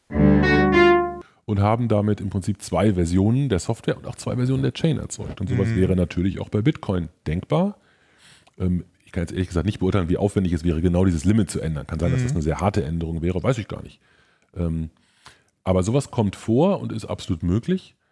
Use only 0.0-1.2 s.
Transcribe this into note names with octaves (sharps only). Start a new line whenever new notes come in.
D2 D3 G3
F#4
F4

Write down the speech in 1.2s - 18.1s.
und haben damit im Prinzip zwei Versionen der Software und auch zwei Versionen der Chain erzeugt. Und sowas mhm. wäre natürlich auch bei Bitcoin denkbar. Ähm, ich kann jetzt ehrlich gesagt nicht beurteilen, wie aufwendig es wäre, genau dieses Limit zu ändern. Kann sein, mhm. dass das eine sehr harte Änderung wäre, weiß ich gar nicht. Ähm, aber sowas kommt vor und ist absolut möglich.